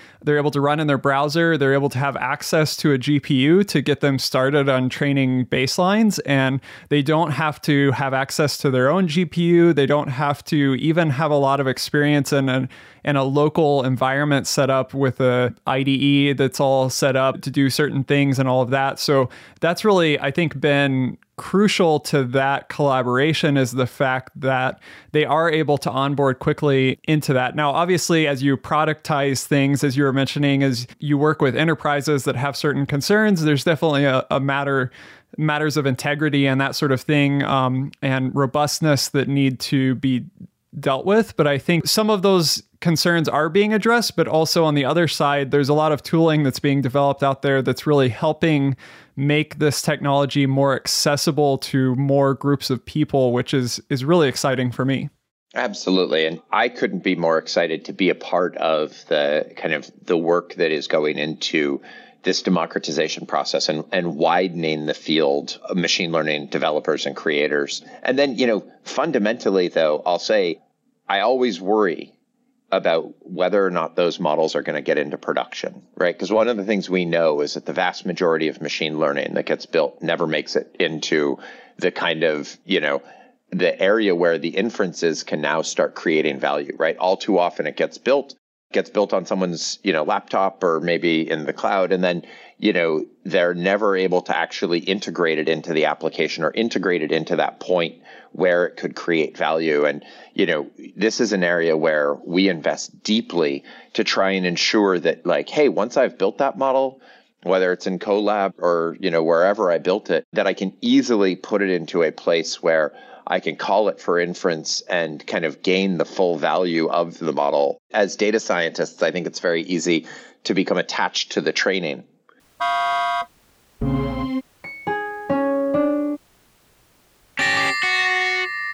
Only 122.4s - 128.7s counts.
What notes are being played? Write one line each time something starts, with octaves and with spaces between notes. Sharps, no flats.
F5 B5 C#6 D#6 G6
A#1 C#3 A#3 C4 C6
C#7
G#4
C#4
D4
C#4 G4 A6 A#6
D6 C7
F#4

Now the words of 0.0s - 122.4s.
They're able to run in their browser. They're able to have access to a GPU to get them started on training baselines. And they don't have to have access to their own GPU. They don't have to even have a lot of experience in a, in a local environment set up with a IDE that's all set up to do certain things and all of that. So that's really, I think, been crucial to that collaboration is the fact that they are able to onboard quickly into that. Now, obviously, as you productize things, as you were mentioning, as you work with enterprises that have certain concerns, there's definitely a, a matter matters of integrity and that sort of thing um, and robustness that need to be dealt with. But I think some of those concerns are being addressed, but also on the other side, there's a lot of tooling that's being developed out there that's really helping make this technology more accessible to more groups of people, which is is really exciting for me. Absolutely. And I couldn't be more excited to be a part of the kind of the work that is going into this democratization process and, and widening the field of machine learning developers and creators. And then, you know, fundamentally though, I'll say I always worry about whether or not those models are going to get into production, right? Because one of the things we know is that the vast majority of machine learning that gets built never makes it into the kind of, you know, the area where the inferences can now start creating value, right? All too often it gets built, gets built on someone's, you know, laptop or maybe in the cloud. And then, you know, they're never able to actually integrate it into the application or integrate it into that point where it could create value. And, you know, this is an area where we invest deeply to try and ensure that like, hey, once I've built that model, whether it's in Colab or, you know, wherever I built it, that I can easily put it into a place where I can call it for inference and kind of gain the full value of the model. As data scientists, I think it's very easy to become attached to the training